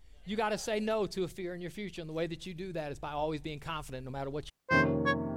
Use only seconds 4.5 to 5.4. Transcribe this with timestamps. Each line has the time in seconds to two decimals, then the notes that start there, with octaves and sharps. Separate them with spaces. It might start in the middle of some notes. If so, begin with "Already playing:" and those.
4.70 F2 C3 D#3 A#3 C#4 C5
5.06 C#5